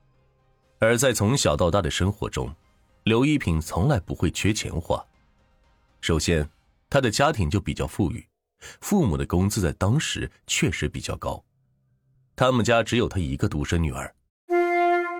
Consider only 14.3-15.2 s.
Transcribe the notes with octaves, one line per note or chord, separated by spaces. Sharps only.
F4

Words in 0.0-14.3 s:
而在从小到大的生活中，刘一平从来不会缺钱花。首先，他的家庭就比较富裕，父母的工资在当时确实比较高，他们家只有他一个独生女儿，